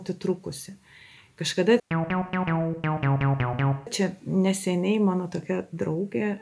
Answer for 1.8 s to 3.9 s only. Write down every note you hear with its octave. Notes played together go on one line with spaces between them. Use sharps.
E3
F#3
F#3
E3
D#3
C#3
C#3
B2
C#3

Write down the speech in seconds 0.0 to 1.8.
atitrukusi. Kažkada